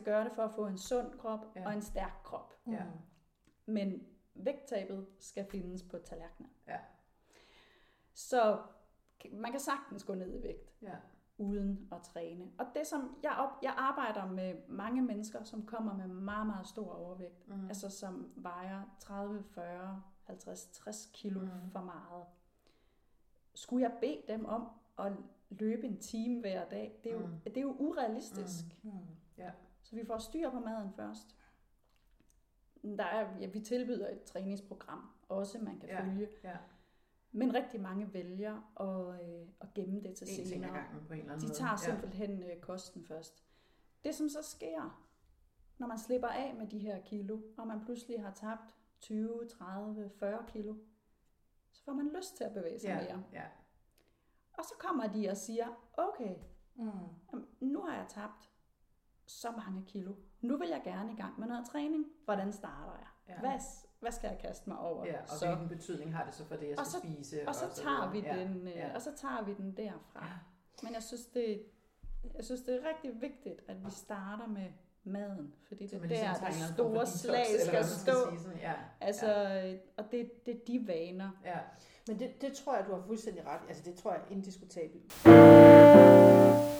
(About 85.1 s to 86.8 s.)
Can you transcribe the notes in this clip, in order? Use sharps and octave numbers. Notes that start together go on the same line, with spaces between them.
A2 E3 A#3 D4
A#2 G3 C4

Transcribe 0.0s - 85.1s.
gøre det for at få en sund krop Ja. og en stærk krop. Mm. Ja. Men vægttabet skal findes på tallerkenen. Ja. Så man kan sagtens gå ned i vægt Ja. Uden at træne. Og det som jeg, op, jeg arbejder med mange mennesker, som kommer med meget, meget stor overvægt. Mm. Altså som vejer 30, 40, 50, 60 kilo Mhm. for meget. Skulle jeg bede dem om at løbe en time hver dag? Det er jo, Mm. det er jo urealistisk. Mm. Så vi får styr på maden først. Der er, ja, vi tilbyder et træningsprogram også, man kan Ja. følge. Ja. Men rigtig mange vælger at, øh, at gemme det til En senere. gangen på en eller anden De måde. tager simpelthen øh, kosten først. Det som så sker, når man slipper af med de her kilo, og man pludselig har tabt 20, 30, 40 kilo, så får man lyst til at bevæge sig Ja. mere. Ja. Ja. Og så kommer de og siger, okay, Mm. nu har jeg tabt så mange kilo. Nu vil jeg gerne i gang med noget træning. Hvordan starter jeg? Ja. Hvad, hvad skal jeg kaste mig over? Ja, og så, hvilken betydning har det så for det, jeg Og skal så- spise? og så tager vi den, øh, Ja. og så tager vi den derfra. Ja. Men jeg synes, det, jeg synes, det er rigtig vigtigt, at vi starter med maden, fordi Så det er der, det store detox, slag skal stå. sige sådan. Ja. Altså, ja. og det, det er de vaner. ja. Men det, det tror jeg, du har fuldstændig ret. Altså det tror jeg er indiskutabelt.